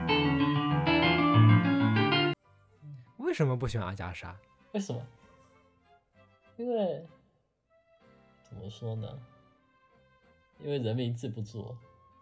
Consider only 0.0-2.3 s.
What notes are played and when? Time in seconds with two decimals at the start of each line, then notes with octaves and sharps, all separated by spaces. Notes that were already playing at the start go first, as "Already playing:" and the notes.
Already playing: E2
0.09 D3 A4
0.25 C#4
0.40 D3
0.56 D3
0.71 E2
0.87 D4 E4
1.02 E3 F4
1.18 D4
1.34 A2
1.49 F3
1.65 C#4
1.80 A2
1.96 D3 G4
2.12 D3 F4